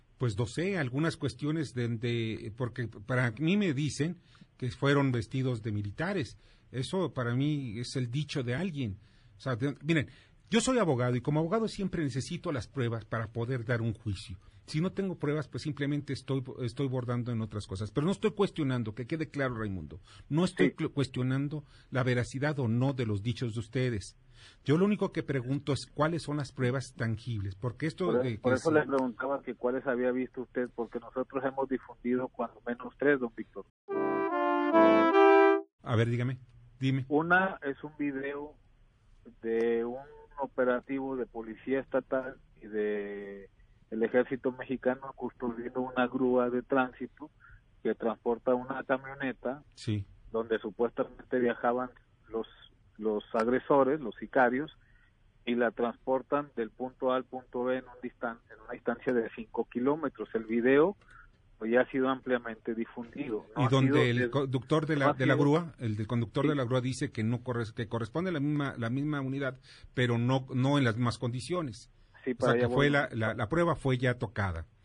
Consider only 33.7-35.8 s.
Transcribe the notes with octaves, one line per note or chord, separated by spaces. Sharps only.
G2 D3 A3 E4 G4
D4 F4
G2 E3 A3 C4 E4
E4 G4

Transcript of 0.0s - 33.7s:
Pues no sé, algunas cuestiones de, de, porque para mí me dicen que fueron vestidos de militares. Eso para mí es el dicho de alguien. O sea, miren, yo soy abogado y como abogado siempre necesito las pruebas para poder dar un juicio. Si no tengo pruebas, pues simplemente estoy, estoy bordando en otras cosas. Pero no estoy cuestionando, que quede claro, Raimundo, no estoy cuestionando la veracidad o no de los dichos de ustedes. Yo lo único que pregunto es cuáles son las pruebas tangibles, porque esto... Por, por eso le preguntaba que cuáles había visto usted, porque nosotros hemos difundido cuando menos tres, don Víctor.